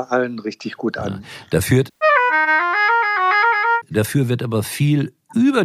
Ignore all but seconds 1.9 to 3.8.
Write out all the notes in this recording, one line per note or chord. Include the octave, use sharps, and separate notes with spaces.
D#5
D5
B4
D#4
D#4
F4
G#4
A#4
G#4
F#4
G#4
A#4
G#4
A#4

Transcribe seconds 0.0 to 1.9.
allen richtig gut an. Ja, dafür,